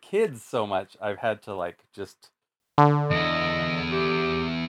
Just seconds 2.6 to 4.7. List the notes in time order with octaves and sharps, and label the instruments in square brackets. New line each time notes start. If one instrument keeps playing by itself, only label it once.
[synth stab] D3
[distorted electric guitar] E2 E4 [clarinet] D#5
[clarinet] G4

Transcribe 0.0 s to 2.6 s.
kids so much, I've had to like just